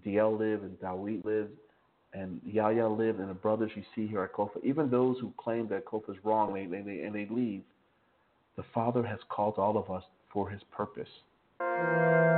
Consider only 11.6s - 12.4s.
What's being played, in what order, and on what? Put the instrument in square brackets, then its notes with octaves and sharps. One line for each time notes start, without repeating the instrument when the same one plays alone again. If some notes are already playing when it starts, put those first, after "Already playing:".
Already playing: [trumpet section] A#3 F4 C5 F5
[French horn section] E3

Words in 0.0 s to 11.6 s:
DL live and Dawit live, and Yahya live, and the brothers you see here at COFAH, even those who claim that COFAH is wrong they, they, and they leave, the Father has called all of us for His purpose